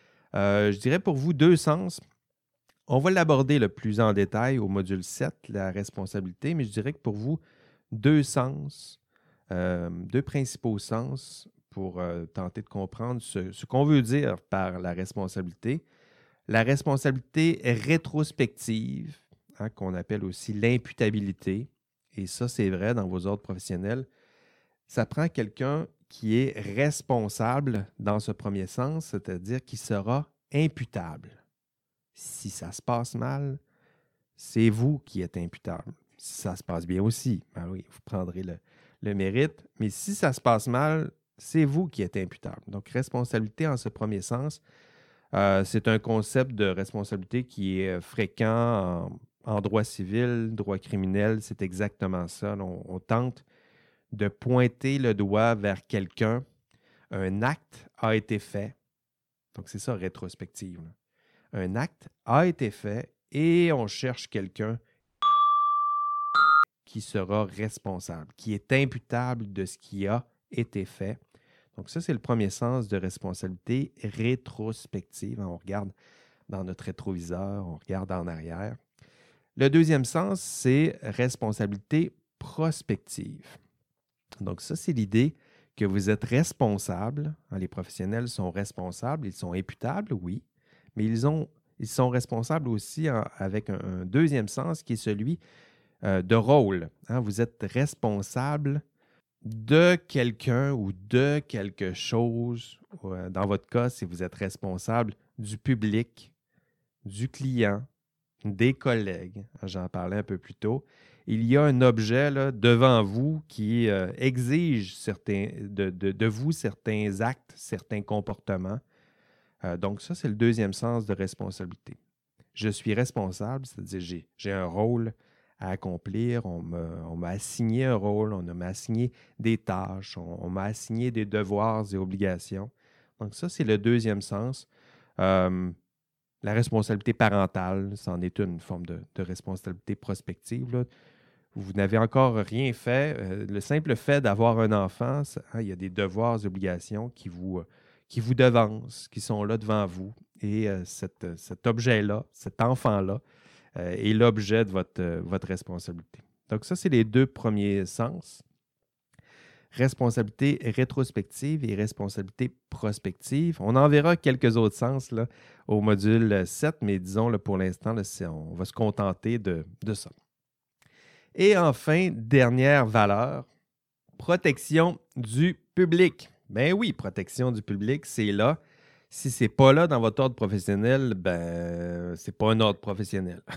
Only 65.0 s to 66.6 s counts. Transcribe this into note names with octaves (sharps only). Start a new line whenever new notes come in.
D6
D#6 F6